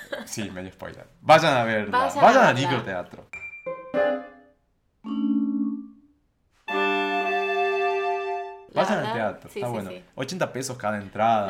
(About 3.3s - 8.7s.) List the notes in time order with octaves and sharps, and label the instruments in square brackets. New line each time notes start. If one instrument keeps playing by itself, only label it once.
[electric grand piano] D7
[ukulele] C5
[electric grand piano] C4 G#4 [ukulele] D4 B4 F5 [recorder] D5
[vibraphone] A3 C#4 D4
[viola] G3 D4 [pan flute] F5 [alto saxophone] A5
[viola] G4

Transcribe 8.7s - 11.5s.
Vayan al teatro. sí, Está sí, bueno. sí. 80 pesos cada entrada.